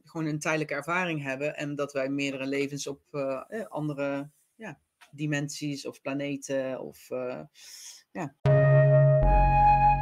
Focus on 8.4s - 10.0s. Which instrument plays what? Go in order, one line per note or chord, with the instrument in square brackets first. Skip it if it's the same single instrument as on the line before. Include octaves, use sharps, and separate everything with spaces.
[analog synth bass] C#3 [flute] D#5
[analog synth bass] F#1 [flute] G#5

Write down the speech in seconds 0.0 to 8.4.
gewoon een tijdelijke ervaring hebben en dat wij meerdere levens op eh, andere ja, dimensies of planeten of ja,